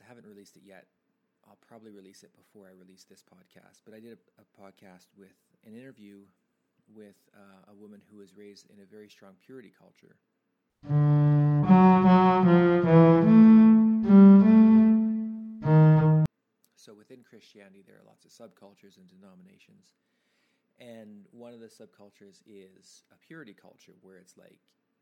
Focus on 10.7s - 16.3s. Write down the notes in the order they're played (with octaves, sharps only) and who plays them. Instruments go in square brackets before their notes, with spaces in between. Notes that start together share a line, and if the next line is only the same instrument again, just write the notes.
[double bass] D3
F#3
F#3
F3
E3
A3
G3
A3
D#3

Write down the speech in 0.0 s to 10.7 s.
I haven't released it yet. I'll probably release it before I release this podcast. But I did a, a podcast with an interview with uh, a woman who was raised in a very strong purity culture.